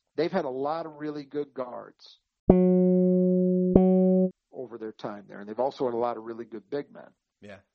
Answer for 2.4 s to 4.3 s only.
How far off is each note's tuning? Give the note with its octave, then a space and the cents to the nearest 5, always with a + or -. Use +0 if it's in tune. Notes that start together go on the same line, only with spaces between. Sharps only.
F#3 -25
F#3 +10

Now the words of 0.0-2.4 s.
they've had a lot of really good guards